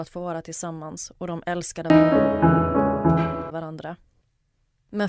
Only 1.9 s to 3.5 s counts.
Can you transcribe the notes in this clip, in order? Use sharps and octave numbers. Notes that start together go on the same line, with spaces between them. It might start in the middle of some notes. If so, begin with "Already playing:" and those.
Already playing: E3 D#4
G#3 C#4
E3
G#3 C#4
E3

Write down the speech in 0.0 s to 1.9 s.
att få vara tillsammans och de älskade